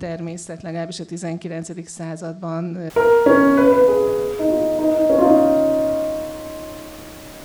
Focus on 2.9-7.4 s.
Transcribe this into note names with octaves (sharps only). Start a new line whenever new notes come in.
A#4
C#4
B4
B4
G#4
D#4
F4
D#4
D#4
C#4
F4
D#4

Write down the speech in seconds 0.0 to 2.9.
természet legalábbis a 19. században,